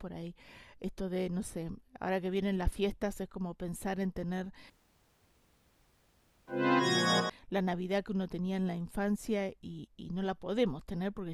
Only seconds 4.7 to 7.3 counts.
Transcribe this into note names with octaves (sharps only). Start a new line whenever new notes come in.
C#3 G#3 C4 F4 B4 C5
A#2 F3 G#3 F#4 G#6 A#6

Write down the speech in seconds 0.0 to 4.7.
Por ahí, esto de, no sé, ahora que vienen las fiestas es como pensar en tener